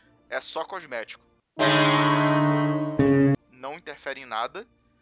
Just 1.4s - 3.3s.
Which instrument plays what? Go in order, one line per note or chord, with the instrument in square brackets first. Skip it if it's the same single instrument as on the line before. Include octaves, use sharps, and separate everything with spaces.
[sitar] A2 G#3 A3 [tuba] D3 [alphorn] D#4
[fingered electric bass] C#3